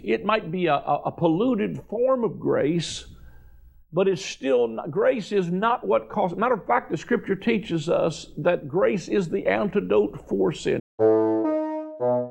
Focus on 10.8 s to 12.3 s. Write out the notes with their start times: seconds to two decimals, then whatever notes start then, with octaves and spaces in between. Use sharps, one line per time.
10.99 A2
11.44 D#4
12.00 B2